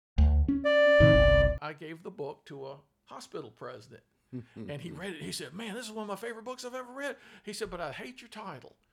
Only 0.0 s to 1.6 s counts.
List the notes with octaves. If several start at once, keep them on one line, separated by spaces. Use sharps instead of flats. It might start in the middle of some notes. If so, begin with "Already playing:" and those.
D2
C#4
D5
A2 C3 D#3
G1 C2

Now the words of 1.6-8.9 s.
I gave the book to a hospital president and he read it. He said, "Man, this is one of my favorite books I've ever read." He said, "But I hate your title."